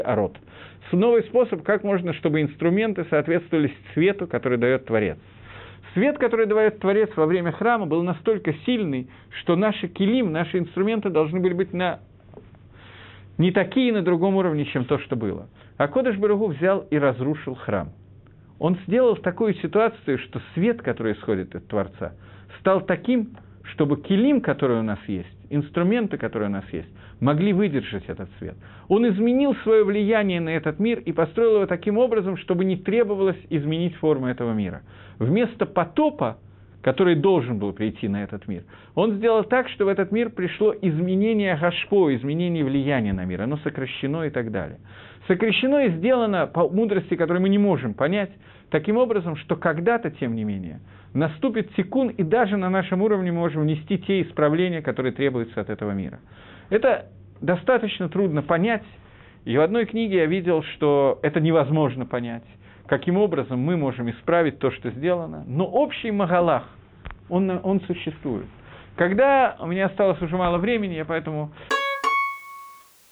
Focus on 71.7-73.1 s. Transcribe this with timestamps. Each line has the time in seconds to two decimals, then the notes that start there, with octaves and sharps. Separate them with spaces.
71.71 C#5
72.04 C#6